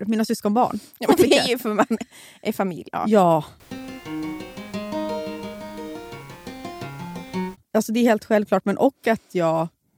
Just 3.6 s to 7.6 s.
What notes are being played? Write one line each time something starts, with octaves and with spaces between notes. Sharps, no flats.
C4
F4
D#3
F#3
C4
G#3
G#3
D#4
A#4
G#3
G#3
D#4
A#4
F4
C#3
F3
C4
F4
C#3
F3
C4
F#3